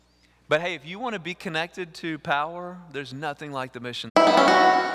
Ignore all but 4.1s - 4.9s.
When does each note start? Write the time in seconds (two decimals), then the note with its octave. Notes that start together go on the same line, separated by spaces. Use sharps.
4.16 E4
4.27 B3
4.37 C#4
4.48 F#4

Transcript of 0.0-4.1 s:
But hey, if you want to be connected to power, there's nothing like the mission